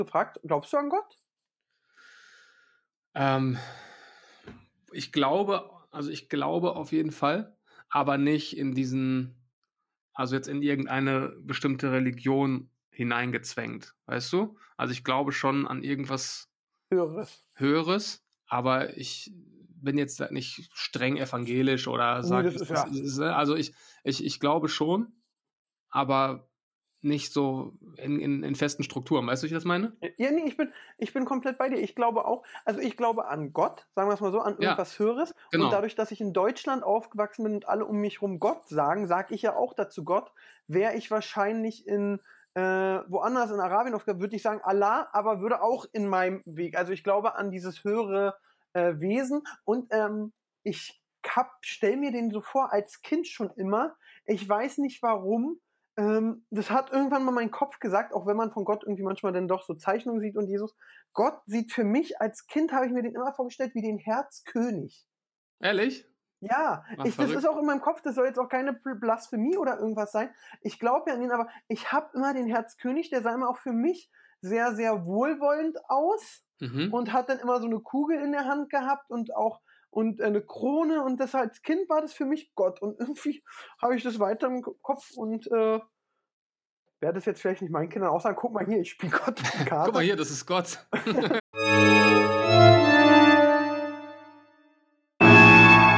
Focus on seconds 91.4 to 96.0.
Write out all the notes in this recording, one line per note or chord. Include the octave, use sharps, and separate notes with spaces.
G#2 A4 C#5 D#6
A2 F4 E5 E6
D4 D#4 A5
A#1 A2 G#5 A5 C#6 E7